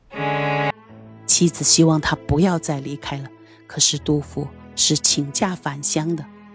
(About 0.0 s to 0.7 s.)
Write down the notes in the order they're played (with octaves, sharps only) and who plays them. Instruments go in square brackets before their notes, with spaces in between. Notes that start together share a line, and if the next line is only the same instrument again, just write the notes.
[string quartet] D3 G#3 C#4